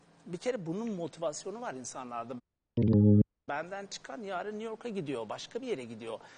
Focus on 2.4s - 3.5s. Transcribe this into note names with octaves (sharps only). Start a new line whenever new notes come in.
A#2
G#2
A2
G#2